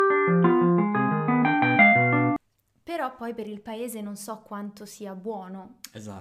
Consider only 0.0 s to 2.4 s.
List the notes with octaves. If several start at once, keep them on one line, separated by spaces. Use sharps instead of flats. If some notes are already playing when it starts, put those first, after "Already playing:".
Already playing: G4
D4
F3
B3 F4
F3
G#3
C3 G#4
D#3
B3
D4 G5
B2 G5
G#3 F5
B2
D4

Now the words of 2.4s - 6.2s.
Però poi per il paese non so quanto sia buono esatto.